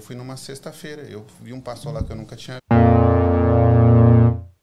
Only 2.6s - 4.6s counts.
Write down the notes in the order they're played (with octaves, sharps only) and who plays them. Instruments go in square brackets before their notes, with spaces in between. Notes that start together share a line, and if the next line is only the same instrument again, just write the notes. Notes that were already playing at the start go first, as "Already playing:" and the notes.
[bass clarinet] F2 [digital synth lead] A#2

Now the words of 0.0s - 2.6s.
fui numa sexta-feira, eu vi um pastor lá que eu nunca tinha